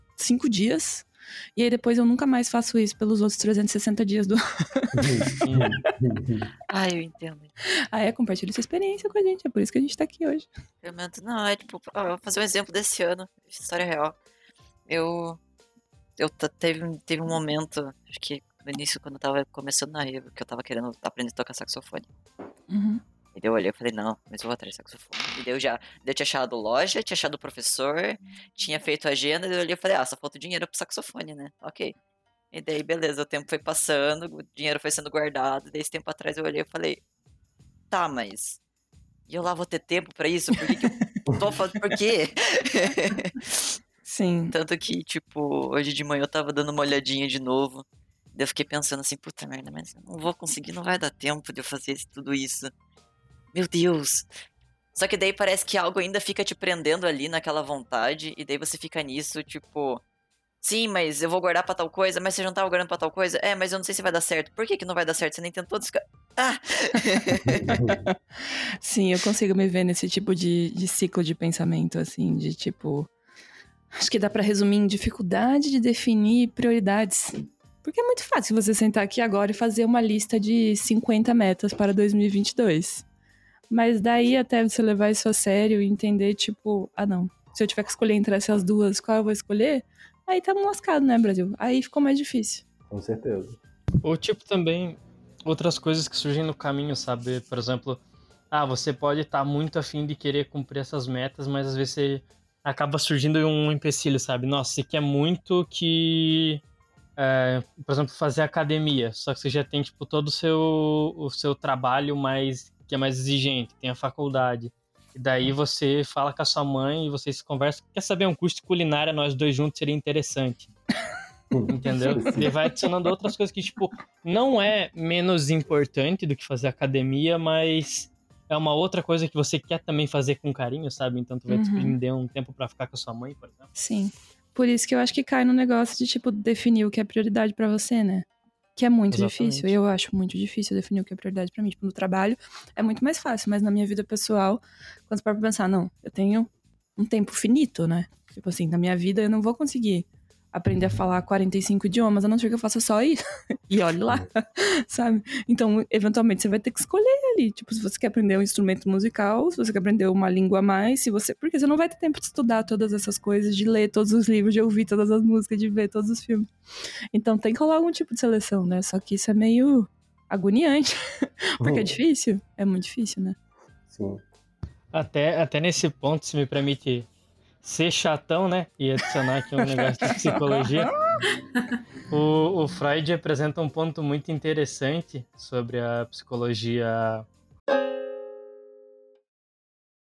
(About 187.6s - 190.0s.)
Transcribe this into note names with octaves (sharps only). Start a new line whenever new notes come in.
C4 G#4 C5 C#5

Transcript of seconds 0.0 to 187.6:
cinco dias. E aí depois eu nunca mais faço isso pelos outros 360 dias do. Ah, eu entendo. Ah, é, compartilha sua experiência com a gente, é por isso que a gente tá aqui hoje. Eu mento, não, é tipo, ó, vou fazer um exemplo desse ano, história real. Eu. Eu teve, um- teve um momento, acho que no início, quando eu tava começando na Revo, que eu tava querendo aprender a tocar saxofone. Uhum. E daí eu olhei e falei, não, mas eu vou atrás de saxofone. E daí eu já daí eu tinha achado loja, tinha achado professor, tinha feito agenda, e daí eu olhei e falei, ah, só falta dinheiro pro saxofone, né? Ok. E daí, beleza, o tempo foi passando, o dinheiro foi sendo guardado, e daí esse tempo atrás eu olhei e falei, tá, mas. E eu lá vou ter tempo pra isso? Por que, que eu tô fazendo? Por quê? Sim. Tanto que, tipo, hoje de manhã eu tava dando uma olhadinha de novo. Eu fiquei pensando assim, puta merda, mas eu não vou conseguir, não vai dar tempo de eu fazer tudo isso. Meu Deus! Só que daí parece que algo ainda fica te prendendo ali naquela vontade, e daí você fica nisso, tipo. Sim, mas eu vou guardar pra tal coisa, mas você não tava guardando pra tal coisa? É, mas eu não sei se vai dar certo. Por que, que não vai dar certo? Você nem tentou desca... Ah! Sim, eu consigo me ver nesse tipo de, de ciclo de pensamento, assim, de tipo. Acho que dá pra resumir em dificuldade de definir prioridades. Porque é muito fácil você sentar aqui agora e fazer uma lista de 50 metas para 2022. Mas daí até você levar isso a sério e entender, tipo, ah não, se eu tiver que escolher entre essas duas, qual eu vou escolher? Aí tá lascado, né, Brasil? Aí ficou mais difícil. Com certeza. Ou tipo também outras coisas que surgem no caminho, sabe? Por exemplo, ah, você pode estar tá muito afim de querer cumprir essas metas, mas às vezes você acaba surgindo um empecilho, sabe? Nossa, você quer muito que, é, por exemplo, fazer academia, só que você já tem tipo todo o seu, o seu trabalho mais que é mais exigente, tem a faculdade. E daí você fala com a sua mãe e vocês conversam. Quer saber um curso de culinária, nós dois juntos seria interessante. Entendeu? Ele vai adicionando outras coisas que, tipo, não é menos importante do que fazer academia, mas é uma outra coisa que você quer também fazer com carinho, sabe? Então tu vai uhum. desprender um tempo para ficar com a sua mãe, por exemplo. Sim. Por isso que eu acho que cai no negócio de, tipo, definir o que é prioridade para você, né? Que é muito Exatamente. difícil. Eu acho muito difícil definir o que é prioridade para mim. Tipo, no trabalho é muito mais fácil, mas na minha vida pessoal, quando você para pensar, não, eu tenho um tempo finito, né? Tipo assim, na minha vida eu não vou conseguir aprender a falar 45 idiomas, a não ser que eu faça só isso. e olhe lá, sabe? Então, eventualmente, você vai ter que escolher ali. Tipo, se você quer aprender um instrumento musical, se você quer aprender uma língua a mais, se você. Porque você não vai ter tempo de estudar todas essas coisas, de ler todos os livros, de ouvir todas as músicas, de ver todos os filmes. Então tem que rolar algum tipo de seleção, né? Só que isso é meio agoniante. porque é difícil. É muito difícil, né? Sim. Até, até nesse ponto, se me permite ser chatão, né? E adicionar aqui um negócio de psicologia. O, o Freud apresenta um ponto muito interessante sobre a psicologia,